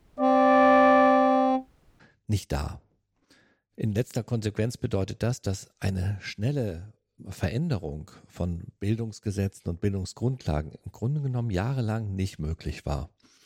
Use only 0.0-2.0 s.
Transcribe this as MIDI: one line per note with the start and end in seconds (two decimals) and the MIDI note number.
0.19 1.55 60
0.19 1.53 74